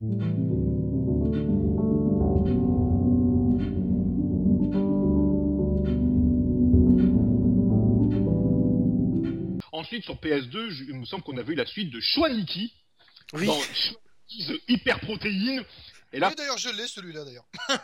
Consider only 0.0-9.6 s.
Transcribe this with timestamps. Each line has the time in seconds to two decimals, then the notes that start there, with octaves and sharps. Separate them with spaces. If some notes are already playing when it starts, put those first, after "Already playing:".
Already playing: A2
0.08 G3
0.22 E3
0.37 C3
0.50 D2
0.64 G3
0.78 E3
0.92 C3
1.07 D2
1.21 A3
1.35 D3
1.48 G2
1.63 A1
1.77 A3
1.91 D3
2.06 G2
2.20 A1
2.34 F#1
2.48 B2
2.62 E2
2.76 F#1
2.90 F#1
3.04 B2
3.19 E2
3.33 F#1
3.47 G1
3.60 D3
3.75 F#2
3.89 G1
4.03 G1
4.18 D3
4.31 F#2
4.45 G1
4.59 D4
4.74 G3
4.88 D3
5.02 D2
5.16 D4
5.30 G3
5.45 D3
5.58 D2
5.73 G3
5.87 B2
6.01 E2
6.15 F#1
6.30 G3
6.43 B2
6.57 E2
6.72 F#1
6.86 B1
6.99 G3
7.14 A2
7.28 B1
7.42 B1
7.56 G3
7.70 A2
7.85 B1
8.00 D4
8.14 G3
8.27 E3
8.42 C3
8.55 D4
8.70 G3
8.84 E3
8.97 C3
9.12 E4
9.26 C4
9.40 F#3